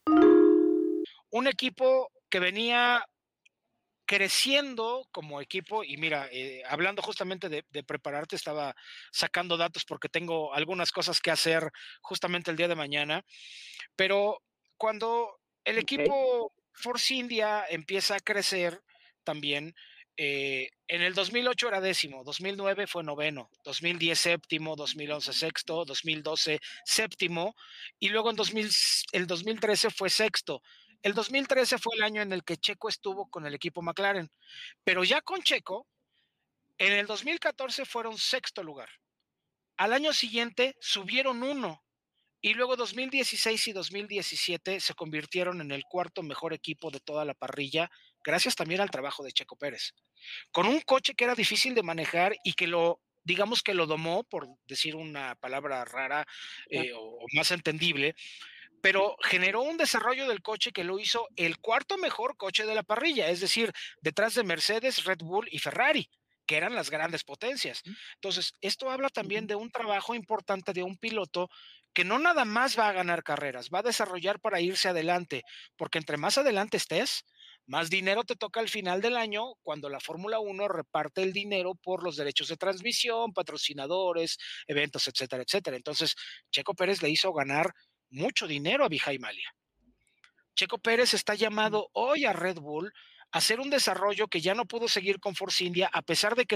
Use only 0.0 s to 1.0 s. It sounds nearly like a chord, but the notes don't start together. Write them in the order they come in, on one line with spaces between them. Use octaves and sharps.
D#4 F5 F4 G#4